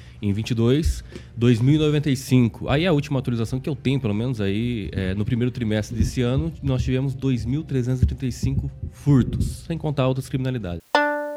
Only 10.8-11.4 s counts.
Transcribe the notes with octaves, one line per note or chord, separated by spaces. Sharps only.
D4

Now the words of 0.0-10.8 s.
Em 22, 2.095. Aí a última atualização que eu tenho, pelo menos aí, é, no primeiro trimestre desse ano, nós tivemos 2.335 furtos, sem contar outras criminalidades.